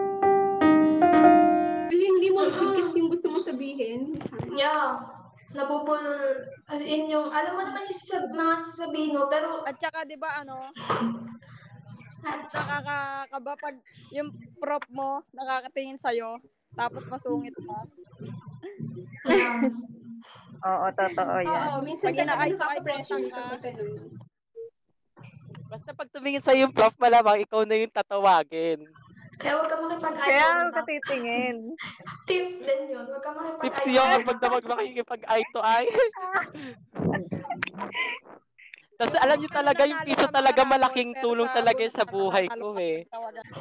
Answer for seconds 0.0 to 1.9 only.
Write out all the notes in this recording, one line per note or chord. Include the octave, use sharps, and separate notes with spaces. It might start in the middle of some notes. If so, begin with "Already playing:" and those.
Already playing: G4
G4
D#4
F4
D#4
F4